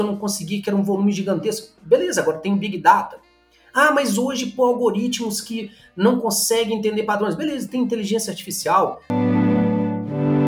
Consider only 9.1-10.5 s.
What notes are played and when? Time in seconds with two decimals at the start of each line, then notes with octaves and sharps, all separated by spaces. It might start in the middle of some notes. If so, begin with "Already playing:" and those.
Already playing: A2 F#3 B3 D4
10.08 D3 G3 B3 D4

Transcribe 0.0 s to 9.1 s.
eu não consegui, que era um volume gigantesco. Beleza, agora tem Big Data. Ah, mas hoje, por algoritmos que não conseguem entender padrões. Beleza, tem inteligência artificial,